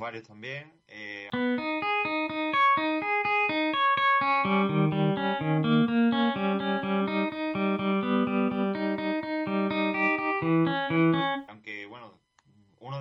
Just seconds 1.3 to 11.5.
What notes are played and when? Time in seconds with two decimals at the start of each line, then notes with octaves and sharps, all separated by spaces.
1.33 B3
1.58 D#4
1.82 G#4
2.05 D#4
2.30 D#4
2.53 C#5
2.77 D#4
3.02 G#4
3.25 G#4
3.49 D#4
3.74 C#5
3.97 C#5
4.21 C#4
4.45 G3
4.69 D#3
4.92 G3
5.17 C#4
5.41 D#3
5.64 A#3
5.88 A#3
6.12 C#4
6.36 G3
6.60 C#4
6.83 G3
7.08 D#4
7.32 D#4
7.55 G3
7.79 G3
8.03 B3
8.27 G3
8.51 G3
8.75 D#4
8.98 D#4
9.23 D#4
9.47 G3
9.71 D#4
9.94 G4
10.18 G4
10.42 E3
10.67 C#4
10.90 E3
11.14 C#4